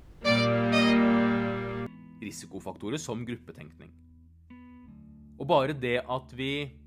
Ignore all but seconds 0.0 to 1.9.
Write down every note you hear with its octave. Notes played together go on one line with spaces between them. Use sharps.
A#2 G3 A#3 D5
D#5